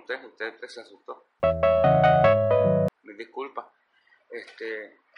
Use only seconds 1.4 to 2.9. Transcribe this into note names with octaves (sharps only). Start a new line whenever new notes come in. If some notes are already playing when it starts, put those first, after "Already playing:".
E2 C#5 E5
C#5 E5
C#3 E3 D#5 F#5
D#5 F#5
G#2 C#5 E5
B4 D#5
D#3 F#3